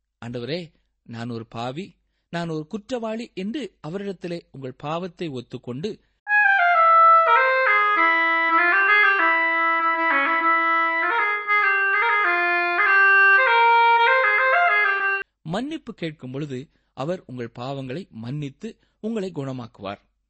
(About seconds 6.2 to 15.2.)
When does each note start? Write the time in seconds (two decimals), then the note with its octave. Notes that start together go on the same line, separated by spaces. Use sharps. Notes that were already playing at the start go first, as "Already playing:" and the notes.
6.29 G#5
6.45 G5
6.59 F5
6.74 E5
7.27 A#4
7.36 C5
7.67 G#4
7.97 E4
8.50 E4
8.58 F4
8.73 G4
8.88 G#4
9.03 G4
9.20 E4
9.80 E4
9.95 E4
10.11 C#4
10.26 E4
10.41 E4
11.02 F4
11.11 A#4
11.18 G#4
11.48 G#4
11.63 G4
11.94 G#4
12.02 A#4
12.09 G#4
12.24 F4
12.78 G#4
12.85 G4
13.38 C5
13.47 A#4
13.98 A#4
14.07 C5
14.24 G#4
14.38 C5
14.54 F5
14.68 G#4
14.84 G4
15.00 G4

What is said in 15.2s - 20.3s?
மன்னிப்பு கேட்கும் பொழுது அவர் உங்கள் பாவங்களை மன்னித்து உங்களை குணமாக்குவார்.